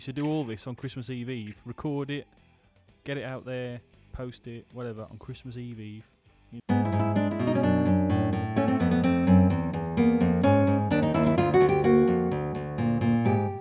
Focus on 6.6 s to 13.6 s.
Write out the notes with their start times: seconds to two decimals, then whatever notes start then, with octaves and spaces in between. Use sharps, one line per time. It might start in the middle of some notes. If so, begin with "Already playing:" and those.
6.69 G#2 B3
6.85 E4
6.92 G#2
6.99 E4
7.15 G#3 D4
7.31 E4
7.39 B2
7.47 D#4
7.55 C#4
7.63 F#2 D4
7.85 F#2
8.10 A2
8.33 A2
8.56 A3 C#4
8.68 C4
8.80 F2 B3
8.91 B3
9.03 A3 C4
9.27 F#2
9.50 E2
9.74 E2
9.97 A#3 B3
10.20 F2
10.43 G#2 C#4
10.67 G#2
10.91 D#2 D4
11.03 D#4
11.14 D#2 E4
11.26 E4
11.38 D2 F4
11.54 F#4
11.60 D2
11.69 G4
11.84 A#3 F#4
12.08 F2
12.31 D2
12.55 D2
12.78 A#2
13.01 A#2
13.25 G#2 G4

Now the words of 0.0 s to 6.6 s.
to do all this on Christmas Eve Eve, record it, get it out there, post it, whatever on Christmas Eve Eve. You